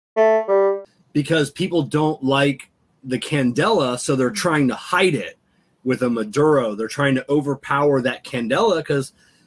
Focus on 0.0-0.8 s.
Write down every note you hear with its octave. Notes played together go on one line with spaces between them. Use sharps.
A3
G3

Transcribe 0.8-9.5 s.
because people don't like the Candela, so they're trying to hide it with a Maduro. They're trying to overpower that Candela because